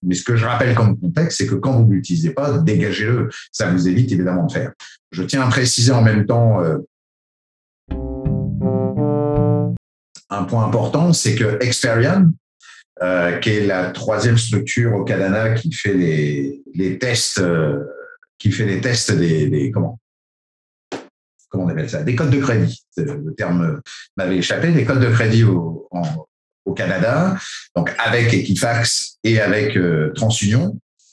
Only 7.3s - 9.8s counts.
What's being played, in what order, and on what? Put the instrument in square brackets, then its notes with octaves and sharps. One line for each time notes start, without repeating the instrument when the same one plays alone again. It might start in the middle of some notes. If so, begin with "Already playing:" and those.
[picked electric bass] B1 [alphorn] C3 [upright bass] C#4
[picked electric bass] D1 A1 D3 [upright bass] G3
[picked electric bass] A2 F3 F#3 [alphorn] C3
[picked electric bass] B2 A3 D4 [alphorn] D3
[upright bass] A#2 F3